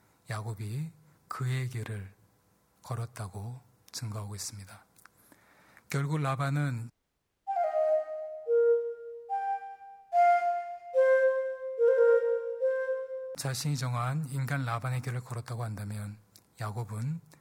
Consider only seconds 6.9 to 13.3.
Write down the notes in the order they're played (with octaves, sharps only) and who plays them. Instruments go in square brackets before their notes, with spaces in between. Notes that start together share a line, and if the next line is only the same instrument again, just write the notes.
[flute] G5
F5
D#5
A#4
G5
F5
C5
A#4
C5
A#4
C5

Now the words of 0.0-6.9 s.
야곱이 그의 길을 걸었다고 증거하고 있습니다. 결국 라반은